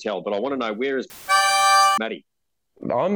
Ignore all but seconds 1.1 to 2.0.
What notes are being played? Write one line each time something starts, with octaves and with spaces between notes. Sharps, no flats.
D5 G5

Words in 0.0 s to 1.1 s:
tell, but I want to know where is